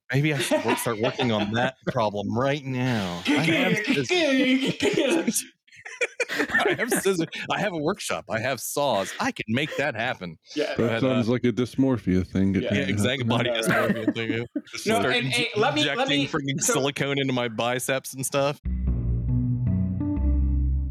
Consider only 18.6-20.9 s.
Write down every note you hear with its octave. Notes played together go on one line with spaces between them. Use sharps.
B1
A#1
B2
F#2
D4
C2